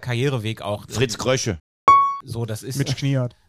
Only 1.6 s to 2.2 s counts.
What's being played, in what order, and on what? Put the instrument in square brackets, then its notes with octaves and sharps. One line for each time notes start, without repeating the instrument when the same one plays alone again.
[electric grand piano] C#6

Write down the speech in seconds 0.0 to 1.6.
Karriereweg auch. Fritz Krösche.